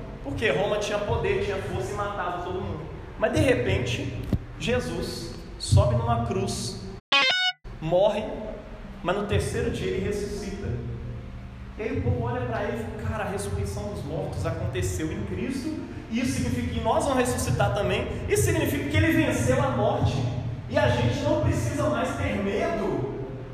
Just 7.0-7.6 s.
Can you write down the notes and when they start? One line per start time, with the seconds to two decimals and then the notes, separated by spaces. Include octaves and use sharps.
7.13 C#4
7.22 C5
7.31 F#5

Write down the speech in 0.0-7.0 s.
Porque Roma tinha poder, tinha força e matava todo mundo. Mas de repente, Jesus sobe numa cruz,